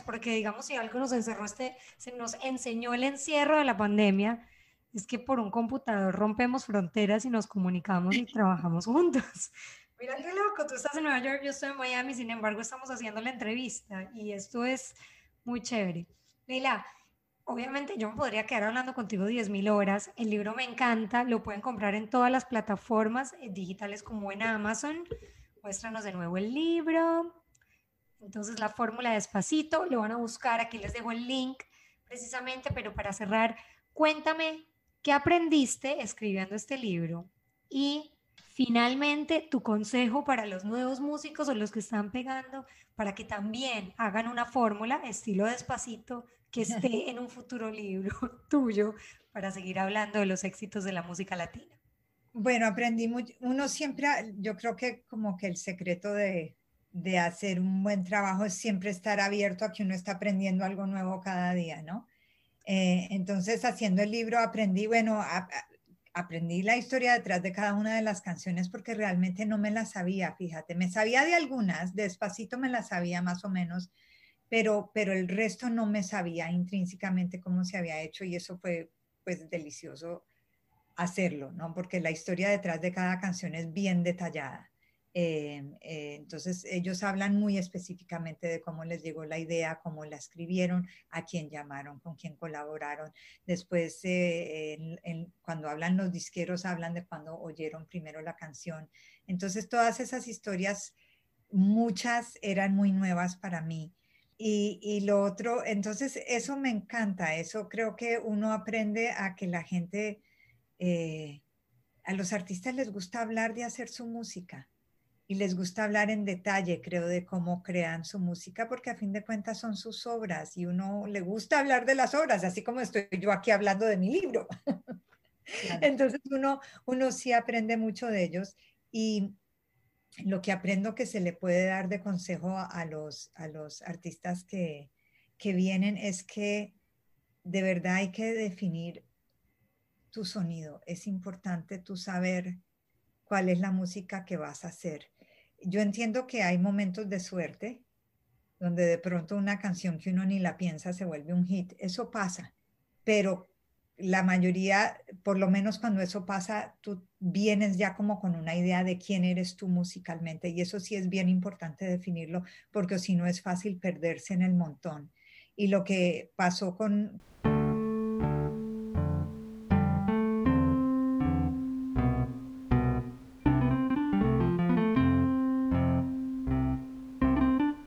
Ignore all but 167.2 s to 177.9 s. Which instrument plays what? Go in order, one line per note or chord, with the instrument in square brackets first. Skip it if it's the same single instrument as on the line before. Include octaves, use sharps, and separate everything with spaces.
[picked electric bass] D2 D3 A3
D2 D3
F2 D3
F2 D3 G3
A3
E2 D3 C4
E2 D3
C2 B2
C2 B2
C2 C3 D4
B3
C4
C4
D4
G3
C2 C3 A3
F3
F3
B3
A3
F2 C3 C4
F2 C3
C2 C3
C2 C3 C4
D4
C4
D4